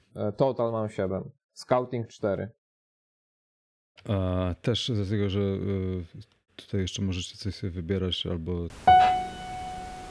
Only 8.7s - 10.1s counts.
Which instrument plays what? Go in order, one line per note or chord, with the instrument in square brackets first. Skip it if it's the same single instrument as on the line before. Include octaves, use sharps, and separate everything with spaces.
[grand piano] F#5